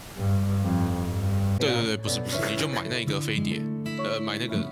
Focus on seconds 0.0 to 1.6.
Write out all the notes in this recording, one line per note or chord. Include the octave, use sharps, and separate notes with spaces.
G2
F2
G2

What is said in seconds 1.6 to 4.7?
对对对，不是不是，你就买那个飞碟，呃，买那个